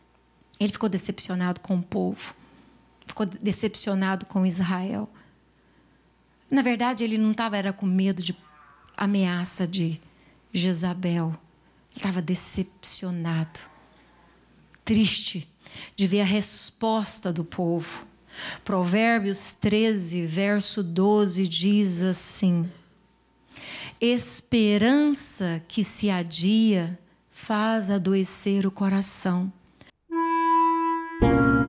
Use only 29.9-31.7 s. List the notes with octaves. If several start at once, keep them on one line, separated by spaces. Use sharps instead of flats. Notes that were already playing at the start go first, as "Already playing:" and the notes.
E4
C2 A#2 A#3 C#4